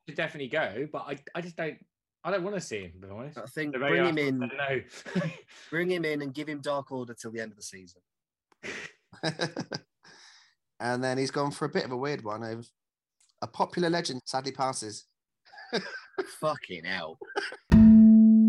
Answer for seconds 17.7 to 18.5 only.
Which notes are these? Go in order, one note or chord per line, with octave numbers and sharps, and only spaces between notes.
A3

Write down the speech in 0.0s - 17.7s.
to definitely go, but I, I just don't. I don't want to see him. To be honest. I think bring him in, No. bring him in, and give him Dark Order till the end of the season. and then he's gone for a bit of a weird one of a popular legend sadly passes. Fucking hell!